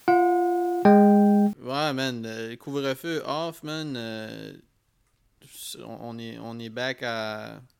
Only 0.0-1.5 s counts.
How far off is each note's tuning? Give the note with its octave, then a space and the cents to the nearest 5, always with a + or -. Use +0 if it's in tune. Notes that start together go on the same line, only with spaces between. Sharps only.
F4 -15 F#5 -40
G#3 -15 G5 +0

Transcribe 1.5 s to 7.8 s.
Ouais, man. Le couvre-feu off, man. on on est, on est back à